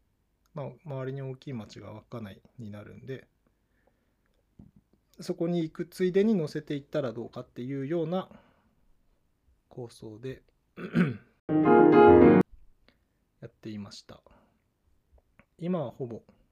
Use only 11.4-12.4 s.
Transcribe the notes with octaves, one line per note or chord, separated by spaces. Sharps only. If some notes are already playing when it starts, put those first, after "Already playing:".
D#3
A#3 F4 G#4
D#3
A#3 F4 G#4
F2
D#3 F#3 A#3